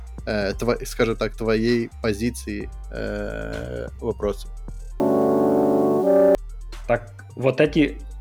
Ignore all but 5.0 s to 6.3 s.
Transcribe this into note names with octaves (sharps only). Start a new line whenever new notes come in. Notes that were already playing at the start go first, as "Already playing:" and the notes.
Already playing: G2 D3 A3 C#4 F#4
F#3 C#4 G4 D5